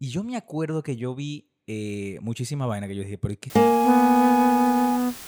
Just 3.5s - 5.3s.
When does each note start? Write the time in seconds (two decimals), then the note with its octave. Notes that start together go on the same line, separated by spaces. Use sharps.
3.55 A#3 G#5
3.84 B3